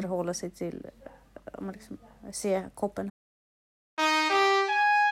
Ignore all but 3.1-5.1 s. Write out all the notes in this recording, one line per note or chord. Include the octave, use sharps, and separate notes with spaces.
D#4
G4
G#5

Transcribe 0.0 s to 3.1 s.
förhålla sig till, om man liksom ser koppen